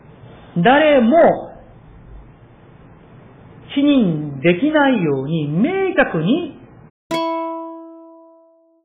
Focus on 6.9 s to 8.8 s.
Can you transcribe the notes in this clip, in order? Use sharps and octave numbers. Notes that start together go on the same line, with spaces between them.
E4 C#6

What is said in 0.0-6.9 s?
誰も否認できないように明確に